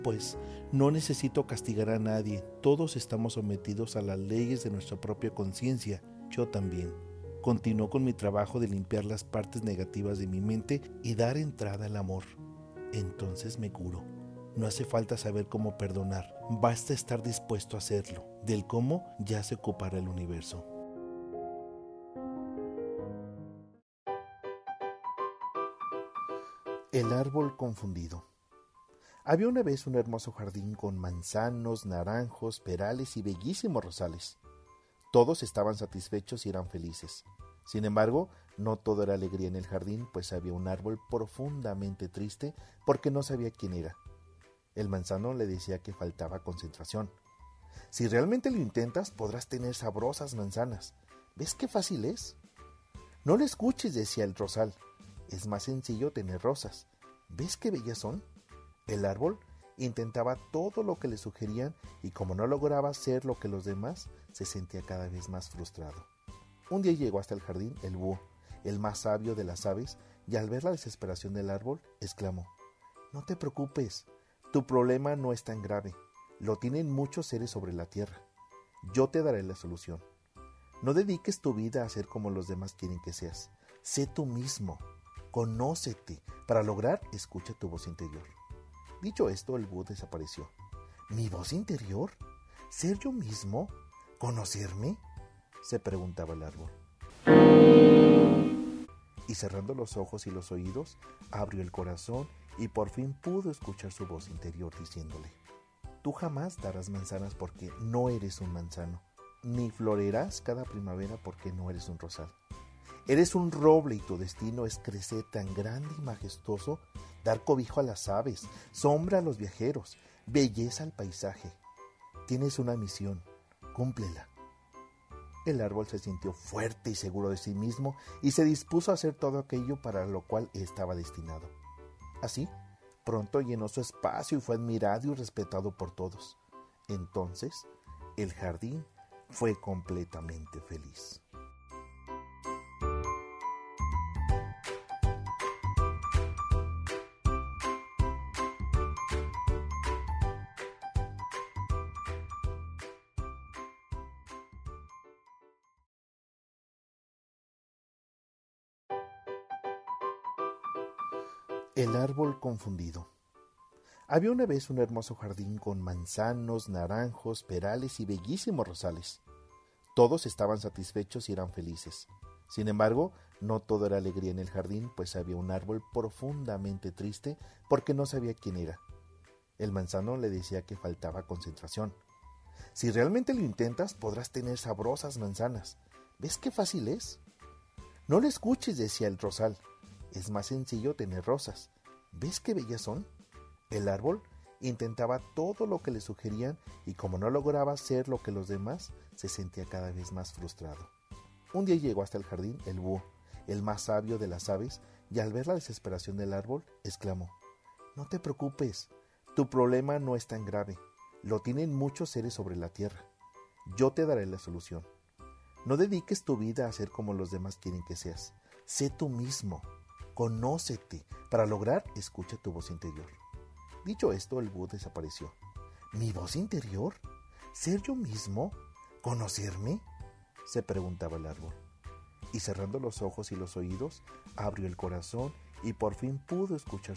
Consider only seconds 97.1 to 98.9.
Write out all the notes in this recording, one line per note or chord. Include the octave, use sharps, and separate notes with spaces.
A#1 G2 D#3 F3 B3 C4 D#4 A#4